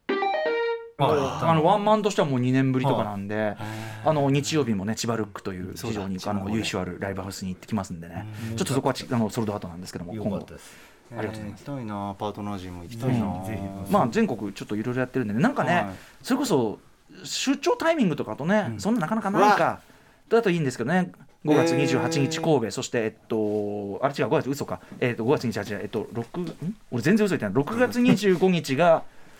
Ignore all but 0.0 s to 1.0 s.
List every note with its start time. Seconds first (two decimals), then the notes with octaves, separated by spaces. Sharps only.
0.10 G4
0.22 G5
0.34 D#5
0.46 A#4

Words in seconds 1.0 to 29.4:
あのワンマンとしてはもう2年ぶりとかなんで、あの日曜日もね千葉ルックという非常にあの由緒あるライブハウスに行ってきますんでね。ちょっとそこはちあのソールドアウトなんですけども今後良かった。です。ありがとうございます。えー行きたいなパートナー陣も行きたいな、ぜひ。まあ全国ちょっといろいろやってるんでね。なんかね、はい。それこそ出張タイミングとかとね、そんななかなかないか。だといいんですけどね 5月28日神戸、そしてえっとあれ違う5月嘘か。えっと5月28日えっと6ん？俺全然嘘言ってない。6月25日が